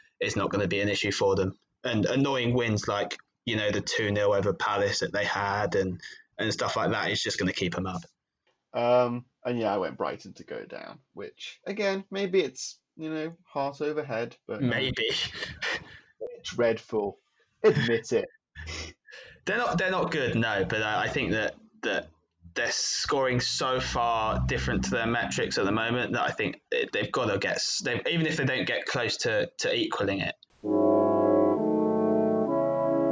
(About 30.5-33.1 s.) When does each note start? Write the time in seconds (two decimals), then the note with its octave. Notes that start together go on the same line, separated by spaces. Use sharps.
30.63 G#2 F#3 C#4 E4
31.55 G#2 D#3 F#3 A3
32.45 E2 C#3 G#3 C#4 E4